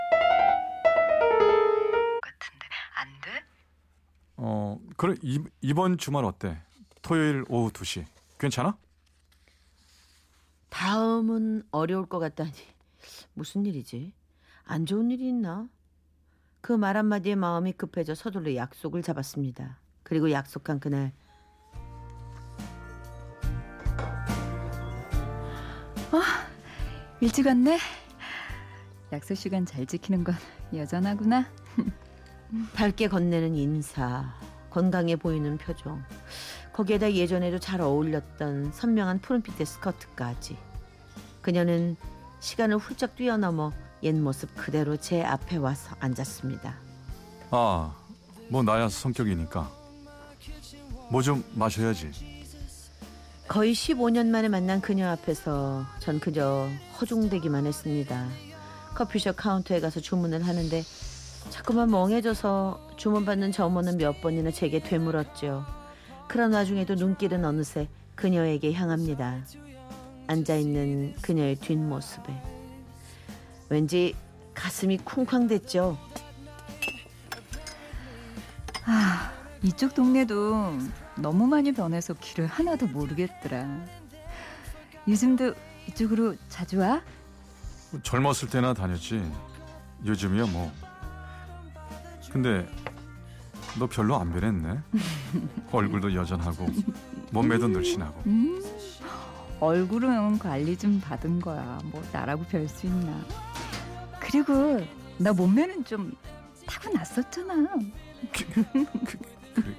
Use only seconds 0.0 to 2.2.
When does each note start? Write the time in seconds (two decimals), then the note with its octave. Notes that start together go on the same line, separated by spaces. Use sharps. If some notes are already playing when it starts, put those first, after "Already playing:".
Already playing: F5
0.12 E5
0.21 F5
0.30 F#5
0.39 G5
0.48 F#5
0.85 E5
0.96 E5
1.09 D#5
1.21 A#4
1.31 A4
1.40 G#4
1.49 A4
1.93 A#4